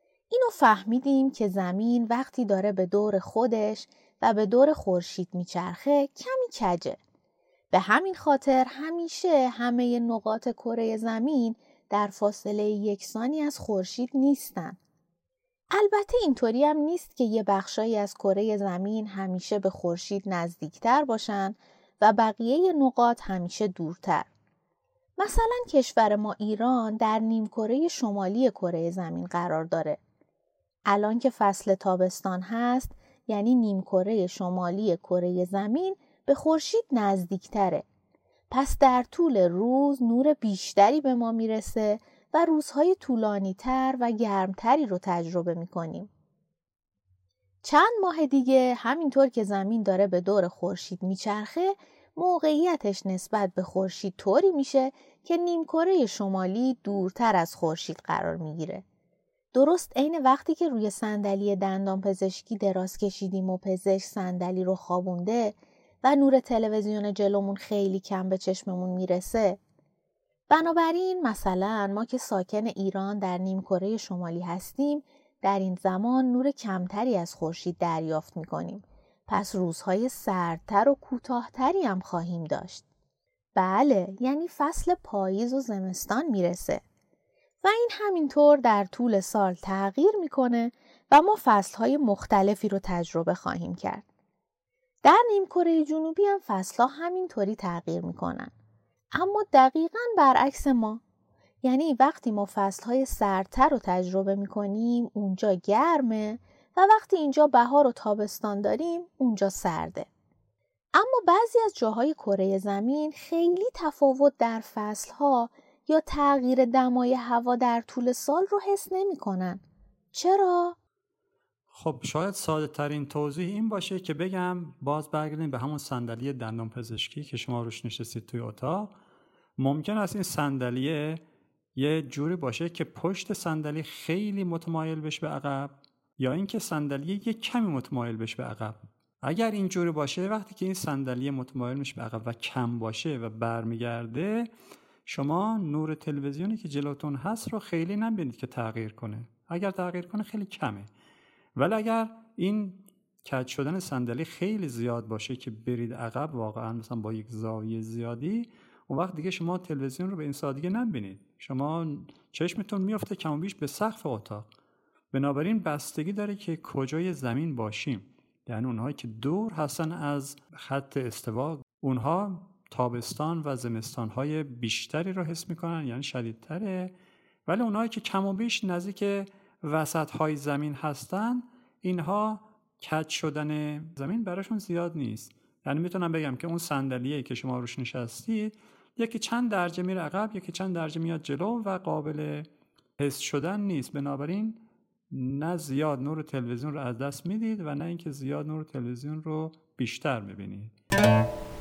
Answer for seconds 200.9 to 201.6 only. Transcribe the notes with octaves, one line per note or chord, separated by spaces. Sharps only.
G3
G#3
A2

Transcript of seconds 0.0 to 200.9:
اینو فهمیدیم که زمین وقتی داره به دور خودش و به دور خورشید میچرخه کمی کجه. به همین خاطر همیشه همه نقاط کره زمین در فاصله یکسانی از خورشید نیستن. البته اینطوری هم نیست که یه بخشایی از کره زمین همیشه به خورشید نزدیکتر باشن و بقیه نقاط همیشه دورتر. مثلا کشور ما ایران در نیمکره شمالی کره زمین قرار داره. الان که فصل تابستان هست یعنی نیمکره شمالی کره زمین به خورشید نزدیکتره. پس در طول روز نور بیشتری به ما می‌رسه و روزهای طولانی تر و گرمتری رو تجربه می‌کنیم. چند ماه دیگه همینطور که زمین داره به دور خورشید میچرخه موقعیتش نسبت به خورشید طوری میشه که نیمکره شمالی دورتر از خورشید قرار می‌گیره. درست عین وقتی که روی صندلی دندان پزشکی دراز کشیدیم و پزشک صندلی رو خوابونده و نور تلویزیون جلومون خیلی کم به چشممون می‌رسه بنابراین مثلا ما که ساکن ایران در نیمکره شمالی هستیم در این زمان نور کمتری از خورشید دریافت می‌کنیم. پس روزهای سردتر و کوتاهتری هم خواهیم داشت. بله یعنی فصل پاییز و زمستان می‌رسه. و این همینطور در طول سال تغییر می‌کنه و ما فصلهای مختلفی رو تجربه خواهیم کرد. در نیم کره جنوبی هم فصلها همینطوری تغییر می‌کنن. اما دقیقا برعکس ما یعنی وقتی ما فصلهای سردتر رو تجربه می‌کنیم اونجا گرمه و وقتی اینجا بهار و تابستان داریم اونجا سرده اما بعضی از جاهای کره زمین خیلی تفاوت در فصلها یا تغییر دمای هوا در طول سال رو حس نمی‌کنن. چرا؟ خب شاید ساده ترین توضیح این باشه که بگم باز برگردیم به همون صندلی دندان پزشکی که شما روش نشستید توی اتاق. ممکن است این صندلی یه جوری باشه که پشت صندلی خیلی متمایل بشه به عقب یا اینکه صندلی یه کمی متمایل بشه به عقب. اگر این جوری باشه وقتی که این صندلی متمایل میشه به عقب و کم باشه و برمیگرده شما نور تلویزیونی که جلوتون هست رو خیلی نبینید که تغییر کنه. اگر تغییر کنه خیلی کمه. ولی اگر این کج شدن صندلی خیلی زیاد باشه که برید عقب واقعا مثلا با یک زاویه زیادی اون وقت دیگه شما تلویزیون رو به این سادگی نبینید. شما چشمتون میفته کم و بیش به سقف اتاق. بنابراین بستگی داره که کجای زمین باشیم. یعنی اونهایی که دور هستن از خط استوا اونها تابستان و زمستان های بیشتری رو حس می‌کنن یعنی شدیدتره. ولی اونهایی که کم و بیش نزدیک وسط های زمین هستن اینها کج شدن زمین براشون زیاد نیست. یعنی می‌تونم بگم که اون صندلیه که شما روش نشستید یکی چند درجه میره عقب یکی چند درجه میاد جلو و قابل حس شدن نیست. بنابراین نه زیاد نور تلویزیون رو از دست می‌دید و نه اینکه زیاد نور تلویزیون رو بیشتر می‌بینید